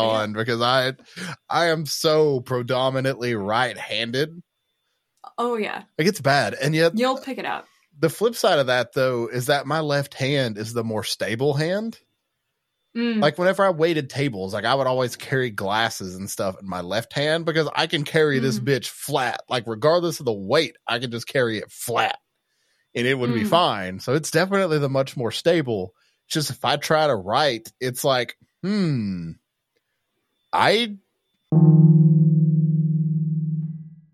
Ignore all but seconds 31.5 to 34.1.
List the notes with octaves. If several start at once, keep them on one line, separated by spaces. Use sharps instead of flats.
D#3 F3